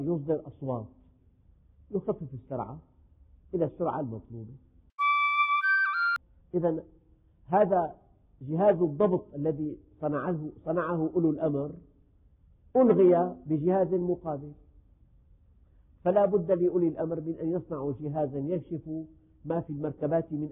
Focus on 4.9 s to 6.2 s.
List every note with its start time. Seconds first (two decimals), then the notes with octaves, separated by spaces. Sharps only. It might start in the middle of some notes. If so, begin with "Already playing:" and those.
4.99 D6
5.62 G6
5.86 D6
5.94 F6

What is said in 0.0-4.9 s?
يصدر أصوات. يخفف السرعة إلى السرعة المطلوبة.